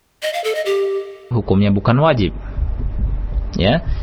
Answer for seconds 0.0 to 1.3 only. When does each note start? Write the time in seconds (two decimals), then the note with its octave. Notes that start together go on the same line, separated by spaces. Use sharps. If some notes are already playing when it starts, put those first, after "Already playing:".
0.23 D#5
0.33 F5
0.44 A4
0.55 D#5
0.66 G4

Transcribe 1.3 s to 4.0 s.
hukumnya bukan wajib. Ya,